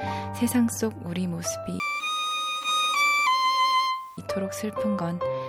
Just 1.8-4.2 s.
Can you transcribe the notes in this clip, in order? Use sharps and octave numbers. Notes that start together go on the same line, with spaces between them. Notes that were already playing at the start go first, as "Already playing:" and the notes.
Already playing: D6
D#6
D#6
D6
C6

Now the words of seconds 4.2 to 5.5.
이토록 슬픈 건